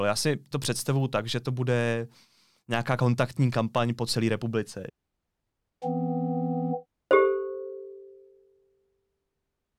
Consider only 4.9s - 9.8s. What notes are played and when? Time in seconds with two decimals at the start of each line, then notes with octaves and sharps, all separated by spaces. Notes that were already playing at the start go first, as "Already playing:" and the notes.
5.84 E3 B3 C4
7.11 G4 A4 C5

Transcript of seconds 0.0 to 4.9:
Já si to představuju tak, že to bude nějaká kontaktní kampaň po celé republice.